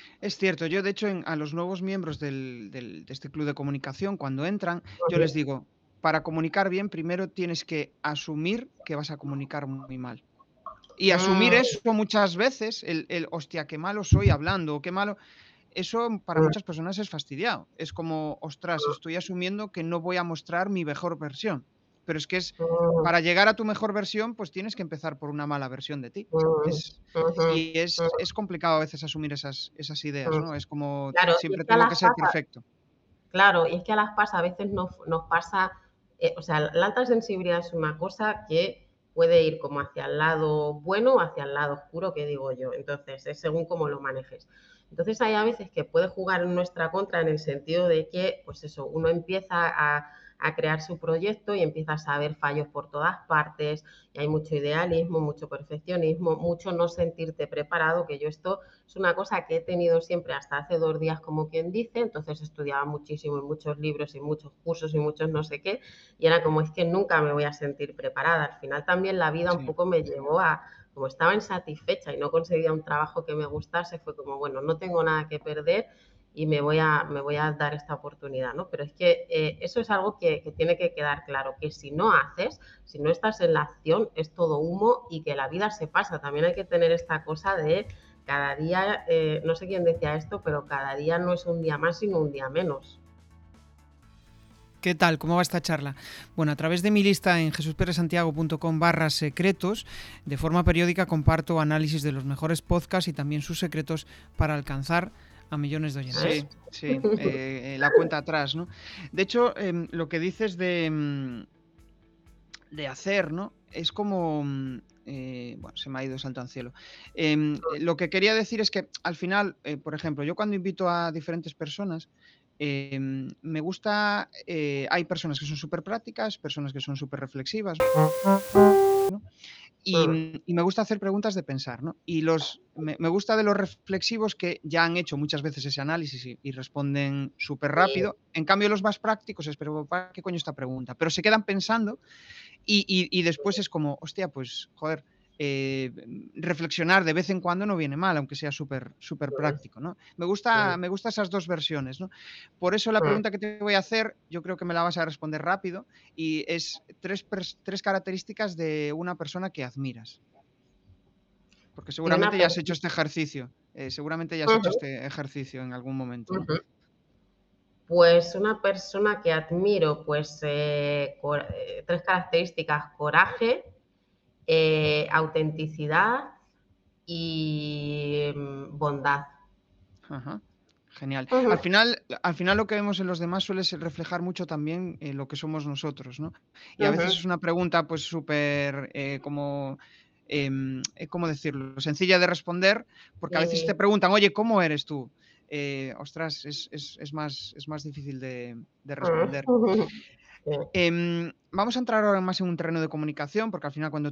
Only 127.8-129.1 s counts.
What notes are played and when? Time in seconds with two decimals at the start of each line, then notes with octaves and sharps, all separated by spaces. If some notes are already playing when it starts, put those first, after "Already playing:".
Already playing: C5
127.96 D#3
128.26 G3
128.55 G#3 G4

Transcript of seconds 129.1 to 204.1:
¿no? Y, me gusta hacer preguntas de pensar, ¿no? Y los, me, gusta de los reflexivos que ya han hecho muchas veces ese análisis y, responden súper rápido. En cambio, los más prácticos es, pero ¿para qué coño esta pregunta? Pero se quedan pensando y, y después es como, hostia, pues, joder, eh, reflexionar de vez en cuando no viene mal, aunque sea súper súper práctico. ¿no? Me, gusta, me gusta esas dos versiones. ¿no? Por eso la pregunta que te voy a hacer, yo creo que me la vas a responder rápido, y es tres, tres características de una persona que admiras. Porque seguramente ya has hecho este ejercicio. Eh, seguramente ya has hecho este ejercicio en algún momento. Pues una persona que admiro, pues eh, tres características, coraje, eh, autenticidad y mm, bondad. Genial. Al, final, al final lo que vemos en los demás suele reflejar mucho también eh, lo que somos nosotros, ¿no? Y a veces es una pregunta pues súper eh, como... Em, ¿Cómo decirlo? Sencilla de responder, porque a veces te preguntan, oye, ¿cómo eres tú? ostras, es, más, es más difícil de, de responder. Em, vamos a entrar ahora más en un terreno de comunicación, porque al final cuando